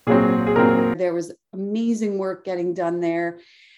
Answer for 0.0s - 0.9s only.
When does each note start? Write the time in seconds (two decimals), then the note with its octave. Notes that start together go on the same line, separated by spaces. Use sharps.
0.07 A#2 F#3 C4 G#4
0.47 G#4
0.56 A#2 F#3 C4 A#4